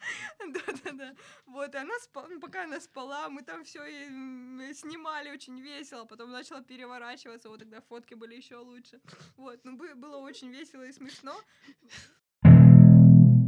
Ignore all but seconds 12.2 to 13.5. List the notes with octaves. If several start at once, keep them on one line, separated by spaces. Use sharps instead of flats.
B2 E3 G#3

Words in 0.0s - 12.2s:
Да-да-да. Вот, и она спала, ну, пока она спала, мы там все снимали очень весело, потом начала переворачиваться, вот тогда фотки были еще лучше. Вот, ну, бы- было очень весело и смешно.